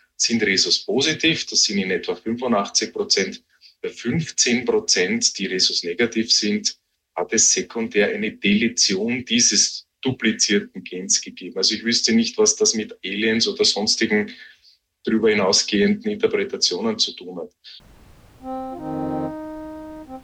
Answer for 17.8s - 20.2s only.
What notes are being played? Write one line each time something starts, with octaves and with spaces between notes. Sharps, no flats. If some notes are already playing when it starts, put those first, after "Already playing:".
C4
F4
F2 D#3 C4 D#4
C4